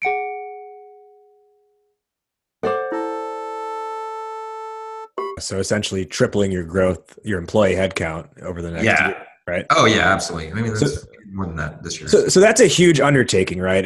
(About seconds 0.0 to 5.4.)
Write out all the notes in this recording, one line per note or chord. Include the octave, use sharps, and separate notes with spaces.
G#4 F#5 C#7 D7
A4 C5 D5 F#5 D6
E4 A4
G4 B5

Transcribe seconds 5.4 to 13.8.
So essentially tripling your growth, your employee headcount over the next yeah. year, right? Oh yeah, absolutely. I mean, so, more than that this year. So, so that's a huge undertaking, right?